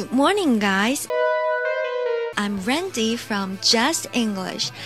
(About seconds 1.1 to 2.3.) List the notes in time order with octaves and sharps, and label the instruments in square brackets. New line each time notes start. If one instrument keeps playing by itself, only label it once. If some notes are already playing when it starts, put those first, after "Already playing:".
Already playing: [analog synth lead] B4 [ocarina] D#5
[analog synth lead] C5
B4
A#4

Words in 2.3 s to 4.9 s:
I'm Randy from Just English.